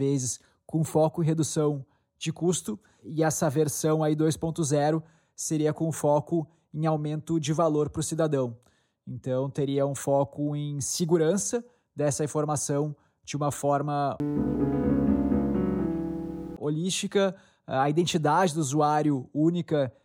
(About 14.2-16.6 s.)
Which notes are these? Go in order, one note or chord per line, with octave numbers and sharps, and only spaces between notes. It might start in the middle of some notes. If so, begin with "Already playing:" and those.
Already playing: D3
C#2 B3
G#3
C#3
B3
C#2
C#4
C#2 D4
C#2
F#3
E3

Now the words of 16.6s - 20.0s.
holística, a identidade do usuário única